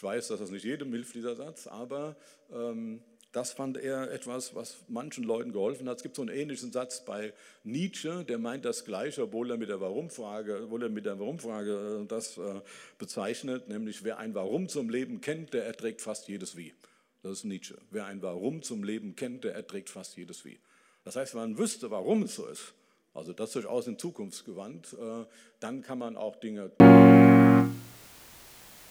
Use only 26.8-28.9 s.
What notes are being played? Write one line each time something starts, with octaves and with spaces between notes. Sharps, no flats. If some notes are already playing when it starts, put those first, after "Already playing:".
Already playing: A#2 F#3 C#4 F4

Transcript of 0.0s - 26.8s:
weiß, dass das nicht jedem hilft, dieser Satz, aber ähm, das fand er etwas, was manchen Leuten geholfen hat. Es gibt so einen ähnlichen Satz bei Nietzsche, der meint das Gleiche, obwohl er mit der Warum-Frage, Warum-Frage äh, das äh, bezeichnet, nämlich wer ein Warum zum Leben kennt, der erträgt fast jedes Wie. Das ist Nietzsche. Wer ein Warum zum Leben kennt, der erträgt fast jedes Wie. Das heißt, wenn man wüsste, warum es so ist, also das durchaus in Zukunftsgewandt, äh, dann kann man auch Dinge